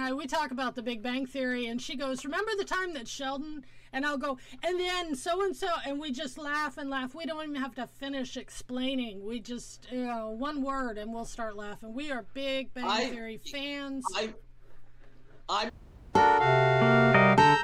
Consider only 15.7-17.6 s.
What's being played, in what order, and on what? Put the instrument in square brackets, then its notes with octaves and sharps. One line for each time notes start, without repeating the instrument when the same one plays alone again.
[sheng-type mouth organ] D4 F#4 A#4 [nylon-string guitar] A4
[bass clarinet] C3 [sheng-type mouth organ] F#4 F5
[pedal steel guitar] A#3
G3 A#4 D#5
[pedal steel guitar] D3 [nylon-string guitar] A4 [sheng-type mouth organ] A#5 E6 G6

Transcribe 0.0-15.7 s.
I, we talk about the Big Bang Theory, and she goes, Remember the time that Sheldon? And I'll go, and then so and so, and we just laugh and laugh. We don't even have to finish explaining. We just, you know, one word, and we'll start laughing. We are Big Bang I, Theory fans. I, I